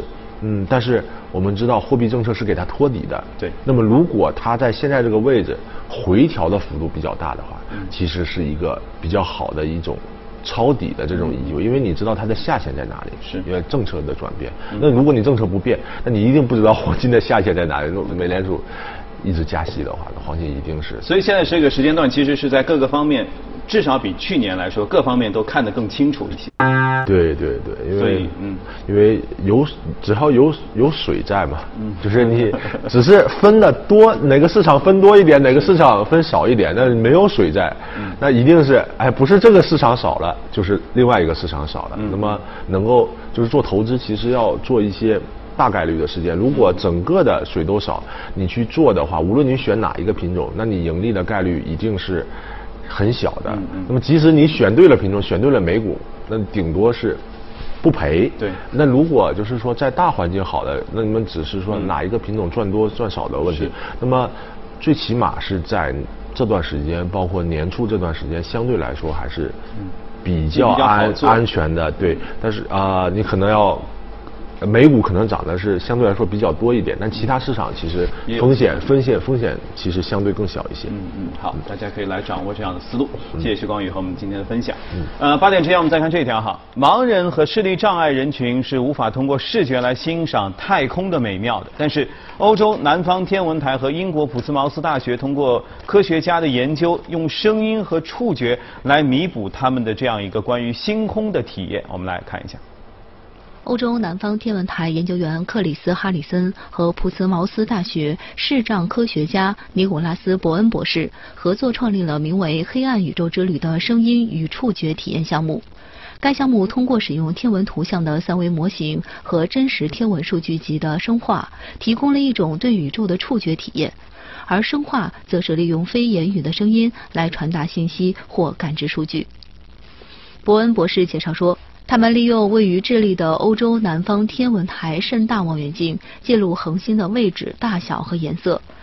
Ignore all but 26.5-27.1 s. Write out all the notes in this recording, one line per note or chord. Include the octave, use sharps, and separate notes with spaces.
C3